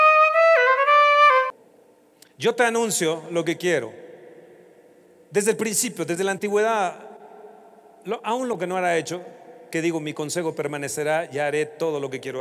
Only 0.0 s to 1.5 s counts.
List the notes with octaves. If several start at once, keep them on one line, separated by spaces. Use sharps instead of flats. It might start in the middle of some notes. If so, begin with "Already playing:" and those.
Already playing: D#5
E5
B4
C5
C#5
D5
C5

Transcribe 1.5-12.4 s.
yo te anuncio lo que quiero. Desde el principio, desde la antigüedad, aún lo que no era hecho, que digo, mi consejo permanecerá, ya haré todo lo que quiero.